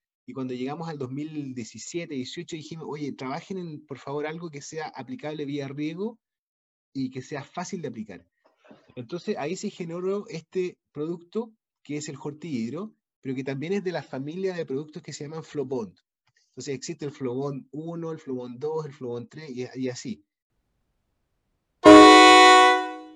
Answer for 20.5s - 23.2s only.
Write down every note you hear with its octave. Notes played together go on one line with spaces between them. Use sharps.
D#4 F#4 G#4 B4 D#5